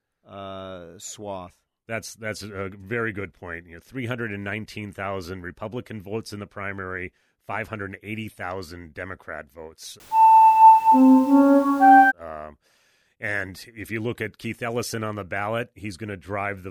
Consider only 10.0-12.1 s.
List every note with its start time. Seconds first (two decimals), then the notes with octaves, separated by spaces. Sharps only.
10.12 A5
10.93 C4
11.26 C#4
11.80 G5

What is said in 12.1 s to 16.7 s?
Um, and if you look at Keith Ellison on the ballot, he's going to drive the